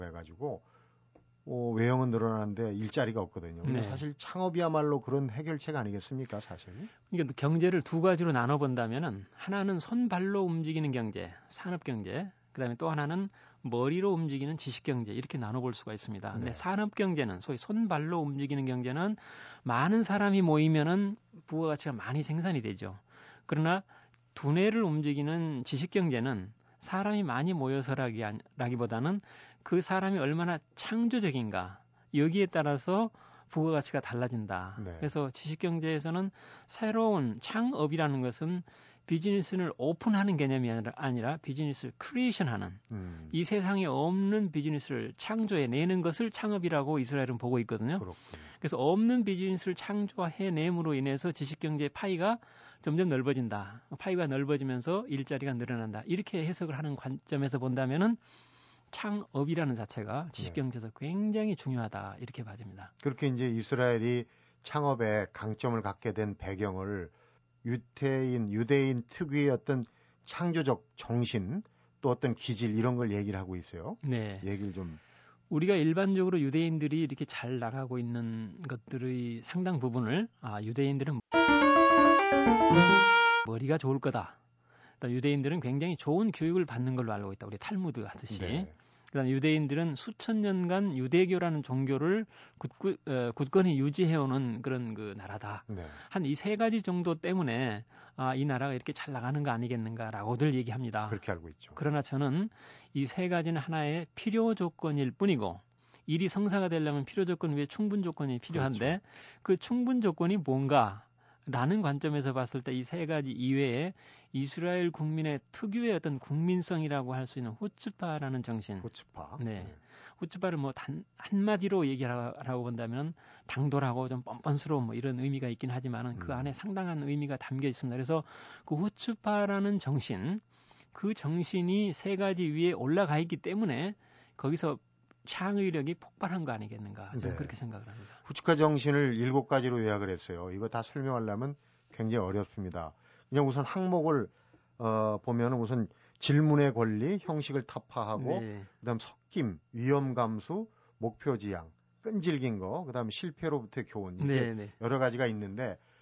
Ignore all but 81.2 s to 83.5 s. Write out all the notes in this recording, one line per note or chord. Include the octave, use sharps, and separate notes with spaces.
E4 A#4
D4
D4 C#5
E4
E4
D4
E4
G4
C#4
A#3 A4
E4
E3
F3 A#4
G3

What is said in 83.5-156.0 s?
머리가 좋을 거다. 또 유대인들은 굉장히 좋은 교육을 받는 걸로 알고 있다. 우리 탈무드 하듯이. 네. 그다음에 유대인들은 수천 년간 유대교라는 종교를 굳, 어, 굳건히 유지해오는 그런 그 나라다. 네. 한이 세 가지 정도 때문에 아, 이 나라가 이렇게 잘 나가는 거 아니겠는가라고들 얘기합니다. 그렇게 알고 있죠. 그러나 저는 이세 가지는 하나의 필요 조건일 뿐이고 일이 성사가 되려면 필요 조건 위에 충분 조건이 필요한데 그렇죠. 그 충분 조건이 뭔가 라는 관점에서 봤을 때이세 가지 이외에 이스라엘 국민의 특유의 어떤 국민성이라고 할수 있는 후츠파라는 정신. 후츠파. 네. 네. 후츠파를 뭐 단, 한마디로 얘기하라고 본다면 당돌하고 좀 뻔뻔스러운 뭐 이런 의미가 있긴 하지만은 그 음. 안에 상당한 의미가 담겨 있습니다. 그래서 그 후츠파라는 정신, 그 정신이 세 가지 위에 올라가 있기 때문에 거기서 창의력이 폭발한 거 아니겠는가 저는 네. 그렇게 생각을 합니다. 후츠카 정신을 일곱 가지로 요약을 했어요. 이거 다 설명하려면 굉장히 어렵습니다. 그냥 우선 항목을 어, 보면은 우선 질문의 권리, 형식을 타파하고 네. 그다음 섞임, 위험 감수, 목표 지향, 끈질긴 거, 그다음 실패로부터의 교훈 이게 네, 네. 여러 가지가 있는데